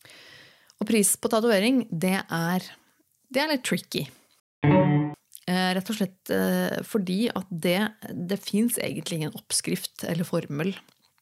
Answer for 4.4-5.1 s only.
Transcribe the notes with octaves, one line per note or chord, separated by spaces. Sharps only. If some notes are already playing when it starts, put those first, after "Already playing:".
D3
F#3
D3